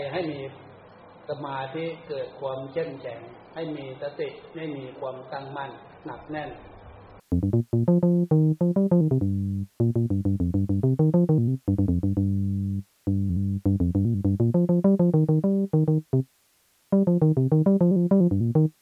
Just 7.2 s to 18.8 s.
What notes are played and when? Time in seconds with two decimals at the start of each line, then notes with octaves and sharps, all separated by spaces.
7.32 F2
7.43 G2
7.53 A#2
7.73 A#2
7.88 F3
8.03 F3
8.31 D#3
8.61 F3
8.76 G3
8.91 F3
9.01 D#3
9.11 C3
9.21 G2
9.80 A#2
9.96 A#2
10.10 G2
10.25 G2
10.40 F2
10.54 G2
10.69 G2
10.83 C3
10.99 D#3
11.14 F3
11.29 D#3
11.38 A#2
11.48 C3
11.68 G2
11.78 G2
11.88 F2
12.03 G2
12.17 G2
13.07 G2
13.29 F2
13.36 G2
13.66 G2
13.80 F2
13.95 G2
14.05 A#2
14.14 G2
14.25 G2
14.40 A#2
14.54 F3
14.69 F3
14.84 G3
14.99 F3
15.14 D#3
15.29 D#3
15.44 G3
15.73 D#3
15.88 D#3
16.13 C3
16.92 G3
17.07 F3
17.22 D#3
17.37 C3
17.52 D#3
17.66 G3
17.81 F3
17.91 G3
17.96 F3
18.11 G3
18.20 F3
18.31 G2
18.41 A#2
18.55 D#3